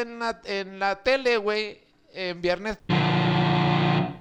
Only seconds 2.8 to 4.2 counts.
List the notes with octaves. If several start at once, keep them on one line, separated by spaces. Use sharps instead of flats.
D3 F3